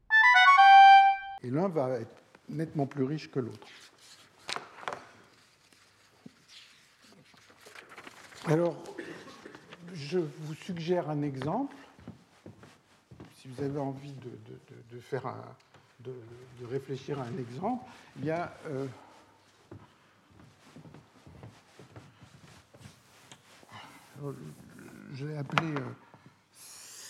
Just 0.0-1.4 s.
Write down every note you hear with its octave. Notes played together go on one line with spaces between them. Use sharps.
A5
B5
F#5
C#6
G5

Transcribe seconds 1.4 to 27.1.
Et l'un va être nettement plus riche que l'autre. Alors, je vous suggère un exemple. Si vous avez envie de, faire de, réfléchir à un exemple, il y a euh, je l'ai appelé euh,